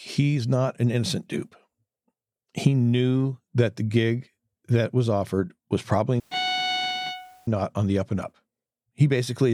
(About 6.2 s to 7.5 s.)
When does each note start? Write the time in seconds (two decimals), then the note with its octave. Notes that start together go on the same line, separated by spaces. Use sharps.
6.33 F#5